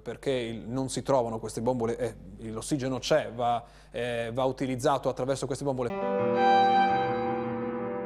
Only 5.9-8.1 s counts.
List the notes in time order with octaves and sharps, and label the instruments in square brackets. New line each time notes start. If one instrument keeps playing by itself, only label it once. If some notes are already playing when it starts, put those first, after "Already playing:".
Already playing: [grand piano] G3
B3
A#2
[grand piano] G3 [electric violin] G5
[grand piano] G3
B3
C2
A#2
C2
A#2
B3
G3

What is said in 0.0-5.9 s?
perché il, non si trovano queste bombole, eh, l'ossigeno c'è, va, eh, va utilizzato attraverso queste bombole,